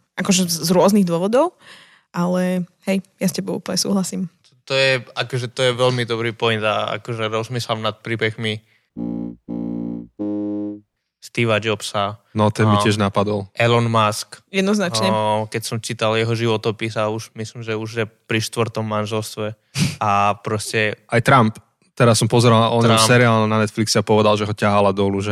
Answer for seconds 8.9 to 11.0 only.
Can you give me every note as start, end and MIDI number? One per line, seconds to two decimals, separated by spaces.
8.97 9.28 34
9.48 10.01 34
10.19 10.73 44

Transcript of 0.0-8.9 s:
akože z rôznych dôvodov, ale hej, ja s tebou úplne súhlasím. To je, akože to je veľmi dobrý point a akože rozmýšľam nad príbehmi